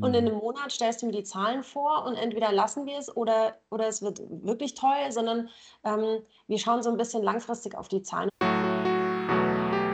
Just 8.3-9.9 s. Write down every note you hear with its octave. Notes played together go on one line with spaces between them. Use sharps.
A2 F#3 A3 F#4
F#4
F#4
E2 B2 F#3 A3 F#4
G4